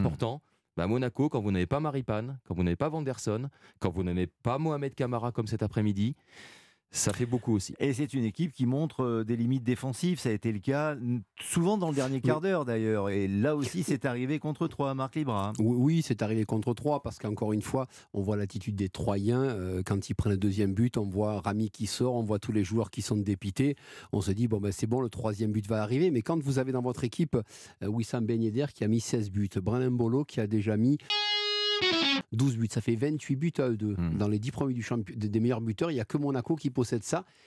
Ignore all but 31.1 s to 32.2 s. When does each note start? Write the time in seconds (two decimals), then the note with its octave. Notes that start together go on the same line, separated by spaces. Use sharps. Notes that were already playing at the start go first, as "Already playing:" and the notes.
Already playing: G#4
31.82 F#4
31.92 E4
32.02 C#4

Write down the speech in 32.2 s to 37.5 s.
12 buts, ça fait 28 buts à eux deux. Hmm. Dans les 10 premiers du des meilleurs buteurs, il n'y a que Monaco qui possède ça.